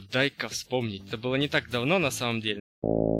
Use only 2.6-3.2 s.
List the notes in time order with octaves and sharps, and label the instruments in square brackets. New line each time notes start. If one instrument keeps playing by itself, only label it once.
[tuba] A1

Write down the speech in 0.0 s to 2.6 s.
Дай-ка вспомнить. Это было не так давно, на самом деле.